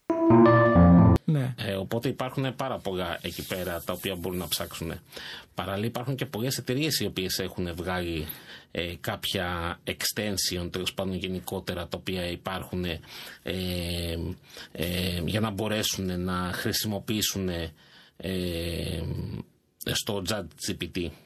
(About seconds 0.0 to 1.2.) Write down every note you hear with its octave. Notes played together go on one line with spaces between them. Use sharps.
E4
A#2
D5
F2
A2